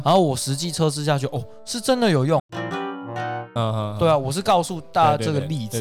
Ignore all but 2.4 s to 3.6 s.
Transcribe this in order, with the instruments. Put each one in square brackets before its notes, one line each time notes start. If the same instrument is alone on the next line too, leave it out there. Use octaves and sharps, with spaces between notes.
[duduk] A#2 [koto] F3 G3 C4 [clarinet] E4
[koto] F#3 G3 B4 [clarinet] C#4 [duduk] G4
[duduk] A#2
[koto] D#4 A4 A#4 [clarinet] F#5